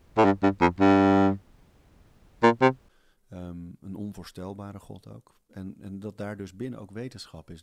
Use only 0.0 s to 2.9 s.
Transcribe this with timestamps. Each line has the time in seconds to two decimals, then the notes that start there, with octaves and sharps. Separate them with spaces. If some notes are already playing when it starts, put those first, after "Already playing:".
0.17 A2
0.25 G2
0.43 G2
0.61 F2
0.80 G2
2.43 A#2
2.62 C3